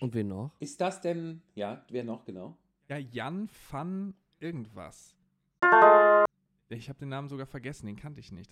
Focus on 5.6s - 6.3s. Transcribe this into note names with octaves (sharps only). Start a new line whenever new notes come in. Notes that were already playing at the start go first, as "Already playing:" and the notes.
F4
A3
G#3